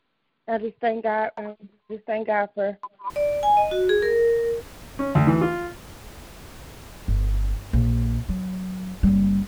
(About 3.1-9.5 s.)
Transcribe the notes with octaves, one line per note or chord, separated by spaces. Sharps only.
D5
G#5
D#5
F#4
G#4
A#4
C#4
D2
E3
F4
G1
A#1
F#3
F#1 G3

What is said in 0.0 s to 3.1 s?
I just thank God. Um, just thank God for